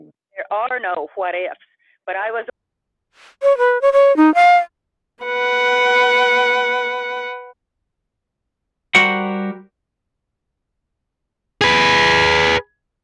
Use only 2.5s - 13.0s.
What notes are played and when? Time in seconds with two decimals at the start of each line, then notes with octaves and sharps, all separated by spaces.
3.43 C#5
3.58 B4
3.82 C#5
3.93 C#5
4.17 D#4
4.35 F5
5.24 B4 F#5
8.95 G3 F#4 G4 A#4 C5 F#5
11.61 G#4 B4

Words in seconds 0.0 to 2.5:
Oh. there are no what ifs, but I was